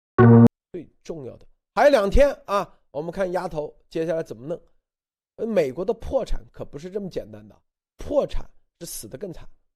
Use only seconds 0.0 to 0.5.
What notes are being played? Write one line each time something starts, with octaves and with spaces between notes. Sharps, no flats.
A#2 A#3 F#4